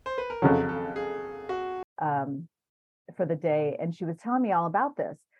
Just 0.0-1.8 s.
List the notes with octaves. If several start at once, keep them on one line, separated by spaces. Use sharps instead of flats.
C5
B4
A#4
F2 C#3 F#3 A4
A4
G#4
F#4